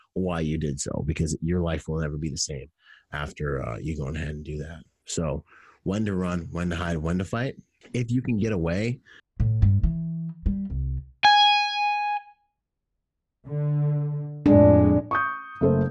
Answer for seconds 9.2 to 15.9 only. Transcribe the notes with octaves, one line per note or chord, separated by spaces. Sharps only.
A2
G2
E3
G3
C2
G#5
D3
F2 A2 G#3 D4
C#6 D#6 G6
F#1 A3 A4 C5